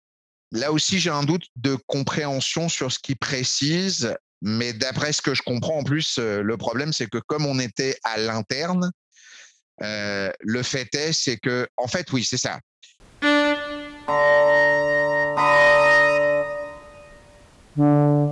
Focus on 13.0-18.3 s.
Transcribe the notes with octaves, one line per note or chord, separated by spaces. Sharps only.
D4
D3 A#5
D3 A#5 B5 D#6
D3